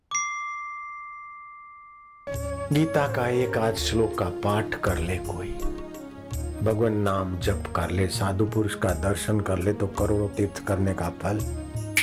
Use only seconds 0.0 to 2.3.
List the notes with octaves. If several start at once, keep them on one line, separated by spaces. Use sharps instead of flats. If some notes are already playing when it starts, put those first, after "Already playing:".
D6 C7